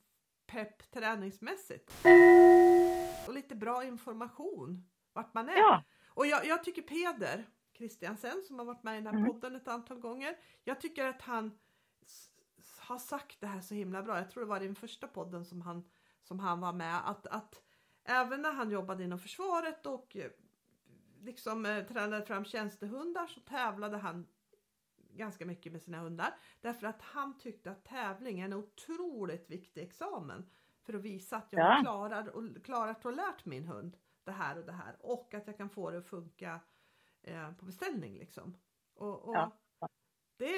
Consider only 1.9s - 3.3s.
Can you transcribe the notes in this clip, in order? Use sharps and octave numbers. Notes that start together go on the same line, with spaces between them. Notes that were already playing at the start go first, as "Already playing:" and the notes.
F4 E5 F#5 A#6 B6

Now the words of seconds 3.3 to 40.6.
och lite bra information vart man är. Ja. Och jag, jag tycker Peder Christiansen som har varit med i den här Mm. podden ett antal gånger. Jag tycker att han har sagt det här så himla bra. Jag tror det var i den första podden som han, som han var med. Att, att även när han jobbade inom försvaret och eh, liksom eh, tränade fram tjänstehundar så tävlade han ganska mycket med sina hundar. Därför att han tyckte att tävling är en otroligt viktig examen. För att visa att jag Ja. klarar och klarat och lärt min hund det här och det här. Och att jag kan få det att funka eh, på beställning liksom. Och, och Ja. Det